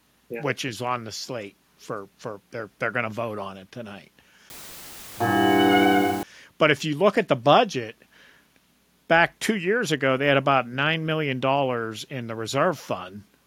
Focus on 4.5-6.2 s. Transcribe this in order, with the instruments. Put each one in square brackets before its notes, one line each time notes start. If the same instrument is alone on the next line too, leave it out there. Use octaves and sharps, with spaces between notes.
[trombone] G2 [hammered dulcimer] A#2 [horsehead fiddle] E4 F#5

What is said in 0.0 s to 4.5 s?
yeah. which is on the slate for for they're they're going to vote on it tonight.